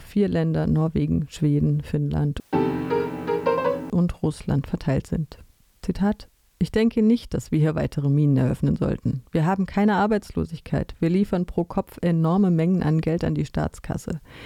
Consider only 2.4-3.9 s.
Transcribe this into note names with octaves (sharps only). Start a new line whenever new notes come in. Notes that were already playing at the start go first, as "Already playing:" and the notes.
F1 E2 C3 D#3 G4 A4
G#4 A#4
G#4 A#4
A#4 C5
C5
B4 C#5